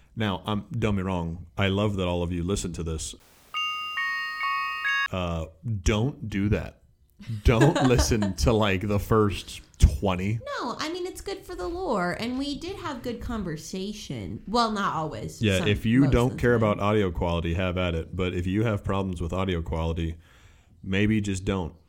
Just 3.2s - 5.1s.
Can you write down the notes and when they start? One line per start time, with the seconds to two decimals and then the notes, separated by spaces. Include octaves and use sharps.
3.54 D#6 C#7 F7
3.97 C#6 A#6 C#7
4.41 C#6 A#6 C#7
4.85 G#6 C#7 F7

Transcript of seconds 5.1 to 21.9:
Uh, don't do that. Don't listen to like the first 20. No, I mean, it's good for the lore. And we did have good conversation. Well, not always. Yeah, Some- if you don't care about audio quality, have at it. But if you have problems with audio quality, maybe just don't.